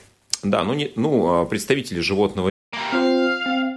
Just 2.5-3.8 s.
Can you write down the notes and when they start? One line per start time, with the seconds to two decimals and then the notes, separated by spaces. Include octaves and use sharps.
2.73 G3 A#3
2.92 C4 F4 C5 F5
3.46 C4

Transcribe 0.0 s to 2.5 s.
Да, ну, не, ну, представители животного